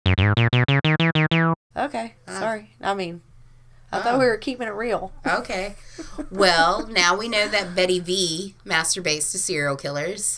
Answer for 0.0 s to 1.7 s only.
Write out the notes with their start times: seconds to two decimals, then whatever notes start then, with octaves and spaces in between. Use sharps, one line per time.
0.06 F#2
0.18 F#2
0.23 G#2
0.37 A#2
0.53 B2
0.68 C#3
0.84 D#3
1.00 E3
1.15 D#3
1.31 E3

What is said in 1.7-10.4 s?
okay. Uh. Sorry. I mean, I thought we were keeping it real. Okay. well, now we know that Betty V masturbates to serial killers.